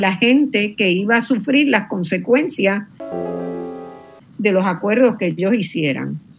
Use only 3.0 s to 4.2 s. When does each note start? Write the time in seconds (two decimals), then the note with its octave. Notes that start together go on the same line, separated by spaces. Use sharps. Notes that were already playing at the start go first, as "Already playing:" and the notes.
Already playing: C#4 E4
3.12 F2 G4
3.25 G#4
3.40 G4